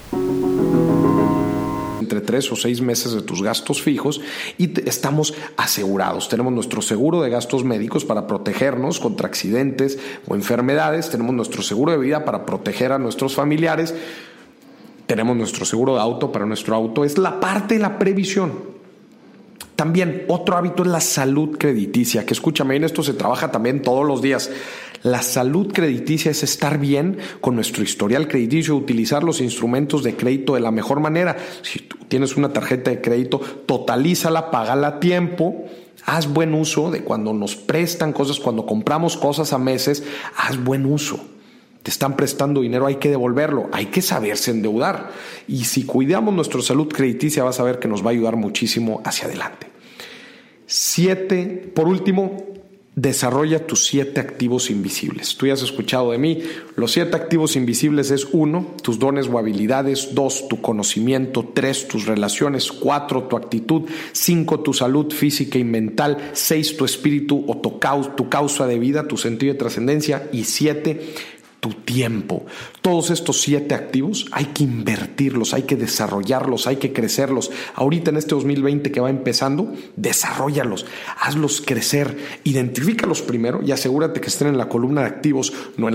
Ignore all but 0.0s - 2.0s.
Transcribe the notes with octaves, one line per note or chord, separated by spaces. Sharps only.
C#3 F#3
C#3 F#3
C#3 F#3
E3 G#3
B2 E3
G#2 C#3
G#2 C#3
G#2